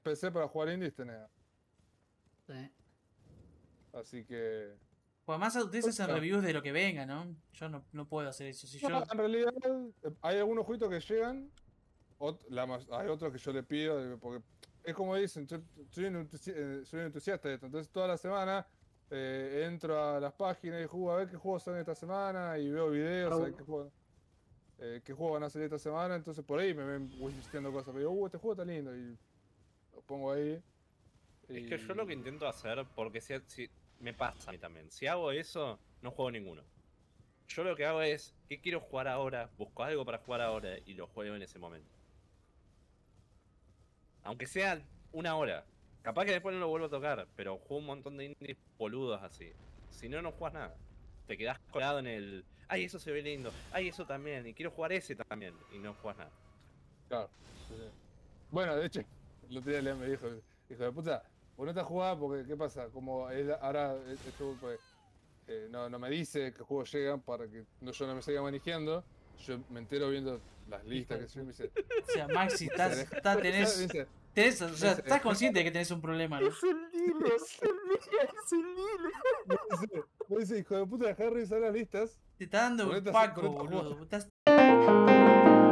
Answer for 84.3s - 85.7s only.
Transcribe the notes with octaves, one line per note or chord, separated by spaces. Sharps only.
D4
C4
A#2 A#3
G#3
G3 C4
A#3
C4
A#2 D#4